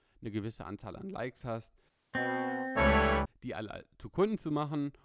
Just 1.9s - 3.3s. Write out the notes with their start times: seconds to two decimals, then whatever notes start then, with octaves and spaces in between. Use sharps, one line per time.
2.15 B2 C4
2.76 C#2 D3 E3 G3 A3 C#5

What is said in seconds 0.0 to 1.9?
eine gewisse Anzahl an Likes hast,